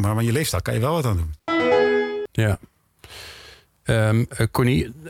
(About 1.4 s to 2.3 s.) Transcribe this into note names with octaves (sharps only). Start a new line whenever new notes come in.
E4
B3
G#4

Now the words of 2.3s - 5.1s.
Ja. Um, Connie,